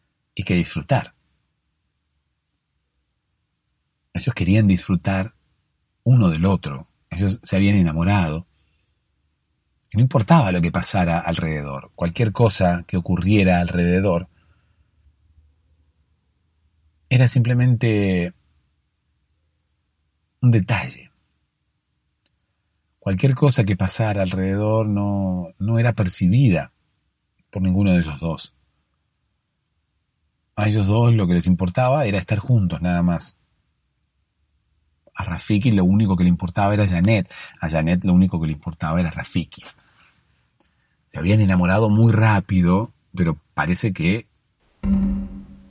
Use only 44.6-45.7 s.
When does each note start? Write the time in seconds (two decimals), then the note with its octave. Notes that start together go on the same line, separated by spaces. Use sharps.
44.83 G3
44.93 A#3
45.03 C#4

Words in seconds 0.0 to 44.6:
y que disfrutar. Ellos querían disfrutar uno del otro, ellos se habían enamorado. No importaba lo que pasara alrededor, cualquier cosa que ocurriera alrededor, era simplemente un detalle. Cualquier cosa que pasara alrededor no, no era percibida por ninguno de ellos dos. A ellos dos lo que les importaba era estar juntos, nada más. A Rafiki lo único que le importaba era Janet. A Janet lo único que le importaba era Rafiki. Se habían enamorado muy rápido, pero parece que